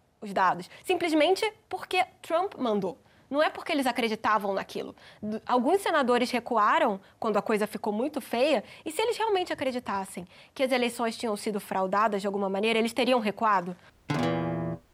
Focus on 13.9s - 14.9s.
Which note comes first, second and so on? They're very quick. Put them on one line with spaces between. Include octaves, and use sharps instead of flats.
D3 E2 A#2 E3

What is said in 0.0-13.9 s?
os dados. Simplesmente porque Trump mandou. Não é porque eles acreditavam naquilo. Alguns senadores recuaram quando a coisa ficou muito feia, e se eles realmente acreditassem que as eleições tinham sido fraudadas de alguma maneira, eles teriam recuado?